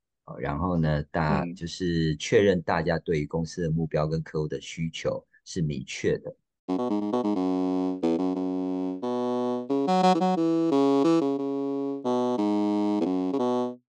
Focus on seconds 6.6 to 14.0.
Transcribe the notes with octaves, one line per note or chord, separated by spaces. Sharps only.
F#2
B2
G#2
G#2
B2
G#2
F#2
E2
F#2
F#2
B2
C#3
F#3
F#3
E3
F#3
E3
C#3
E3
C#3
C#3
B2
G#2
E2
F#2
C#3
B2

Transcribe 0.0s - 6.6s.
哦，然后呢，大就是确认大家对于公司的目标跟客户的需求是明确的。